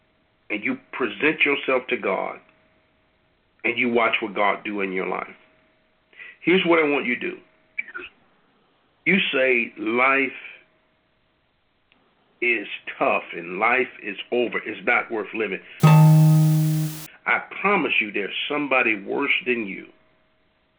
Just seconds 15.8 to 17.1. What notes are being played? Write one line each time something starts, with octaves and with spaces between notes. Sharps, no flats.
D#3 A5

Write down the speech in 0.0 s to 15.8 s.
and you present yourself to God, and you watch what God do in your life. Here's what I want you to do. You say life is tough and life is over. It's not worth living.